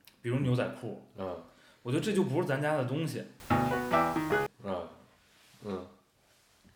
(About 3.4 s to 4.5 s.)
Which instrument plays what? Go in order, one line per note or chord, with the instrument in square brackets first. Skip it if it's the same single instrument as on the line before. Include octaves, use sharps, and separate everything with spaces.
[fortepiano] D2 B2
B3 F#4 B4
E2 E3 D5 E5 G5
D#3
C#2 G#4 F#6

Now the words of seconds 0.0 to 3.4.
比如牛仔裤，嗯。我觉得这就不是咱家的东西。